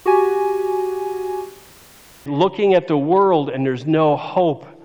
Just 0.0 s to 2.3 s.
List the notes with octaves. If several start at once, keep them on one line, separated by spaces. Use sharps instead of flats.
F#4 G4 G#5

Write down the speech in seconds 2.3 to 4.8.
looking at the world and there's no hope.